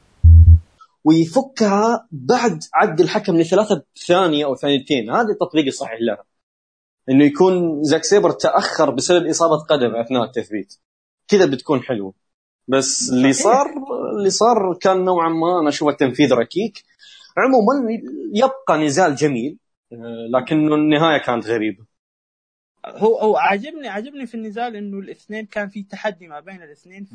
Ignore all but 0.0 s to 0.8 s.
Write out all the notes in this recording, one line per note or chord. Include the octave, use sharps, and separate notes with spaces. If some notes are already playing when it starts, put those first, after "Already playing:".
E2
E2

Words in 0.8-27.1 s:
ويفكها بعد عد الحكم لثلاثة ثانية أو ثانيتين. هذا التطبيق الصحيح لها. إنه يكون زاك سيبر تأخر بسبب إصابة قدم أثناء التثبيت. كذا بتكون حلوة. بس اللي صار اللي صار كان نوعا ما أنا أشوفه تنفيذ ركيك. عموما يبقى نزال جميل آه، لكنه النهاية كانت غريبة. هو هو عاجبني عاجبني في النزال إنه الاثنين كان في تحدي ما بين الاثنين في